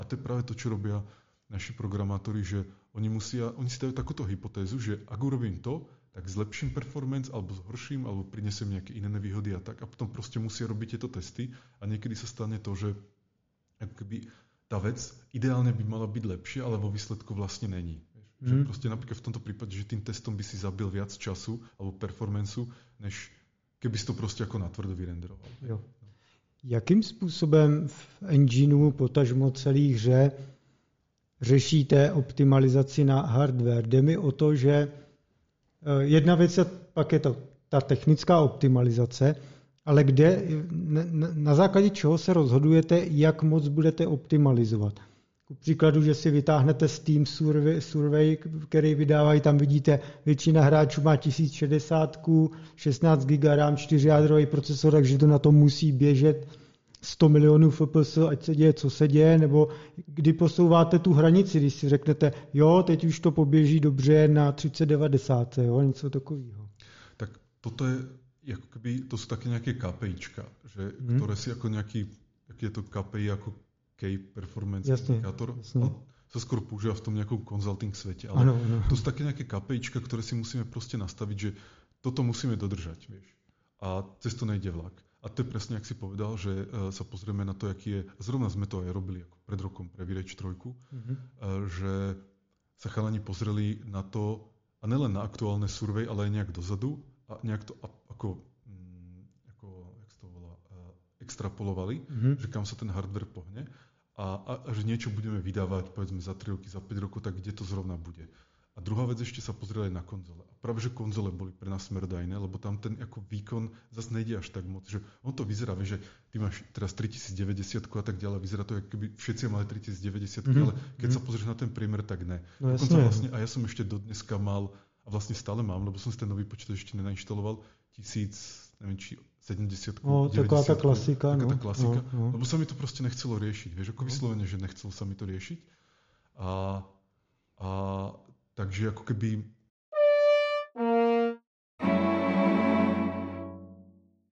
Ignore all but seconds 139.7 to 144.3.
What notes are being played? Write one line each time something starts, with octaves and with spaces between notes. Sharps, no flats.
D5
A#3
F#2 F#3 G3 A3 C#4 E4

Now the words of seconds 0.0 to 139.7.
A to je práve to, čo robia naši programátori, že oni, musia, oni si dajú takúto hypotézu, že ak urobím to, tak zlepším performance, alebo zhorším, alebo prinesem nejaké iné nevýhody a tak. A potom proste musia robiť tieto testy a niekedy sa stane to, že ako keby tá vec ideálne by mala byť lepšia, ale vo výsledku vlastne není. Že mm. proste napríklad v tomto prípade, že tým testom by si zabil viac času alebo performanceu, než keby si to prostě jako natvrdo vyrenderoval. Jo. Jakým způsobem v engineu, potažmo celý hře, řešíte optimalizaci na hardware? Jde mi o to, že jedna věc je, pak je to ta technická optimalizace, ale kde, na základě čeho se rozhodujete, jak moc budete optimalizovat? Ku příkladu, že si vytáhnete Steam Survey, survey který vydávají, tam vidíte, většina hráčů má 1060, 16 GB RAM, 4 jádrový procesor, takže to na to musí běžet 100 milionů FPS, ať se děje, co se děje, nebo kdy posouváte tu hranici, když si řeknete, jo, teď už to poběží dobře na 3090, jo, něco takového. Tak toto je, jako keby, to jsou taky nějaké KPIčka, že, hmm. které si jako nějaký, jak je to KPI jako key performance jasně, indikátor, jasně. sa skôr používa v tom nejakom consulting svete, ale ano, ano. to sú také nejaké KPIčka, ktoré si musíme proste nastaviť, že toto musíme dodržať, vieš. A cez to nejde vlak. A to je presne, ak si povedal, že uh, sa pozrieme na to, aký je, zrovna sme to aj robili ako pred rokom pre Vireč trojku, mm-hmm. že sa chalani pozreli na to, a nelen na aktuálne survey, ale aj nejak dozadu, a nejak to ako, mm, ako jak to volá, uh, extrapolovali, mm-hmm. že kam sa ten hardware pohne a, a, a že niečo budeme vydávať povedzme za 3 roky, za 5 rokov, tak kde to zrovna bude. A druhá vec ešte sa pozrieť aj na konzole. A práve, že konzole boli pre nás smerdajné, lebo tam ten ako výkon zase nejde až tak moc. Že on to vyzerá, že ty máš teraz 3090 a tak ďalej, vyzerá to, ako keby všetci mali 3090, mm-hmm. ale keď mm-hmm. sa pozrieš na ten priemer, tak ne. No, vlastne, a ja som ešte do dneska mal, a vlastne stále mám, lebo som si ten nový počítač ešte nenainštaloval, 1000, neviem či 70 no, 90 taková tá klasika. Taká no, tá klasika, no, no. lebo sa mi to proste nechcelo riešiť. Vieš, ako no. vyslovene, že nechcelo sa mi to riešiť. A, a takže ako keby